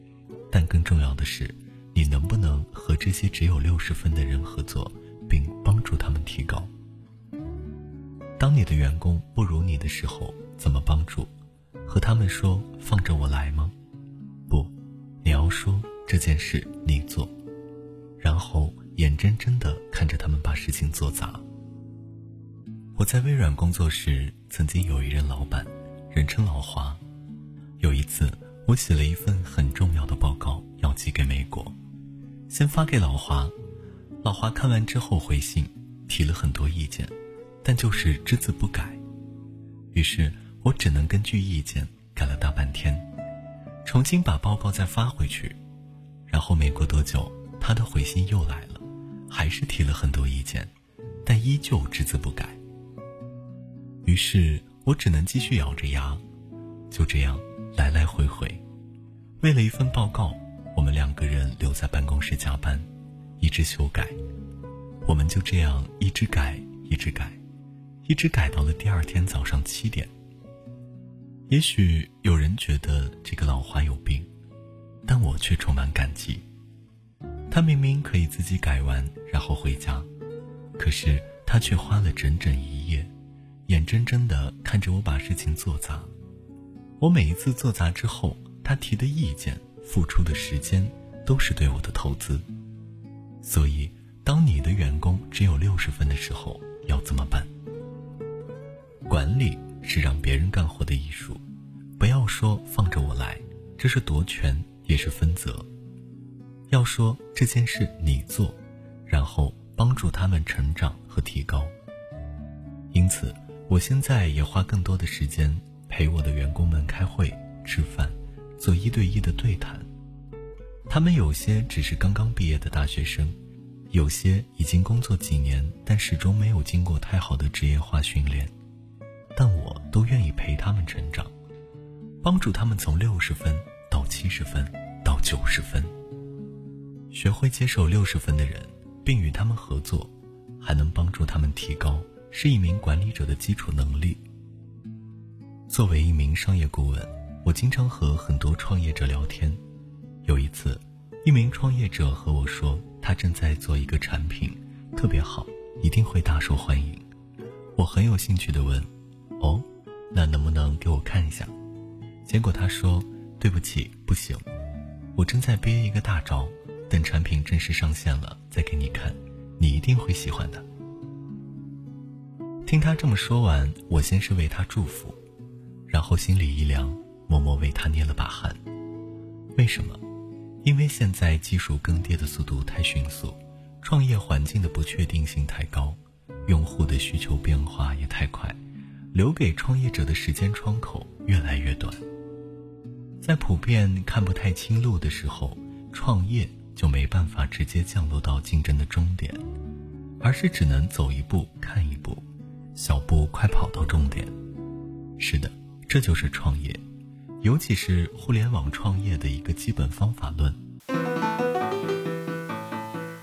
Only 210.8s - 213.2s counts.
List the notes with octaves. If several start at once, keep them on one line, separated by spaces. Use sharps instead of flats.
C4
E3
B3
E3
A3
E3 B3
F#4
A2
G4
E3
G4
E3
E3
A2
A2
E3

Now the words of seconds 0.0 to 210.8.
但更重要的是，你能不能和这些只有六十分的人合作，并帮助他们提高？当你的员工不如你的时候，怎么帮助？和他们说“放着我来”吗？不，你要说这件事你做，然后眼睁睁地看着他们把事情做砸。我在微软工作时，曾经有一任老板，人称老华。有一次。我写了一份很重要的报告，要寄给美国，先发给老华。老华看完之后回信，提了很多意见，但就是只字不改。于是我只能根据意见改了大半天，重新把报告再发回去。然后没过多久，他的回信又来了，还是提了很多意见，但依旧只字不改。于是我只能继续咬着牙，就这样。来来回回，为了一份报告，我们两个人留在办公室加班，一直修改。我们就这样一直改，一直改，一直改到了第二天早上七点。也许有人觉得这个老花有病，但我却充满感激。他明明可以自己改完然后回家，可是他却花了整整一夜，眼睁睁地看着我把事情做砸。我每一次做砸之后，他提的意见、付出的时间，都是对我的投资。所以，当你的员工只有六十分的时候，要怎么办？管理是让别人干活的艺术，不要说放着我来，这是夺权，也是分责。要说这件事你做，然后帮助他们成长和提高。因此，我现在也花更多的时间。陪我的员工们开会、吃饭，做一对一的对谈。他们有些只是刚刚毕业的大学生，有些已经工作几年，但始终没有经过太好的职业化训练。但我都愿意陪他们成长，帮助他们从六十分到七十分到九十分。学会接受六十分的人，并与他们合作，还能帮助他们提高，是一名管理者的基础能力。作为一名商业顾问，我经常和很多创业者聊天。有一次，一名创业者和我说，他正在做一个产品，特别好，一定会大受欢迎。我很有兴趣的问：“哦，那能不能给我看一下？”结果他说：“对不起，不行，我正在憋一个大招，等产品正式上线了再给你看，你一定会喜欢的。”听他这么说完，我先是为他祝福。然后心里一凉，默默为他捏了把汗。为什么？因为现在技术更迭的速度太迅速，创业环境的不确定性太高，用户的需求变化也太快，留给创业者的时间窗口越来越短。在普遍看不太清路的时候，创业就没办法直接降落到竞争的终点，而是只能走一步看一步，小步快跑到终点。是的，这就是创业，尤其是互联网创业的一个基本方法论：